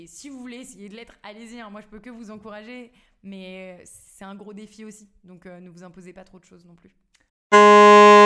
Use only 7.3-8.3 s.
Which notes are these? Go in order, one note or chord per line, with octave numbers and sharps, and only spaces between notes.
G#3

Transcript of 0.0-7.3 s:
Et si vous voulez essayer de l'être, allez-y. hein. Moi, je peux que vous encourager. Mais euh, c'est un gros défi aussi. Donc, euh, ne vous imposez pas trop de choses non plus.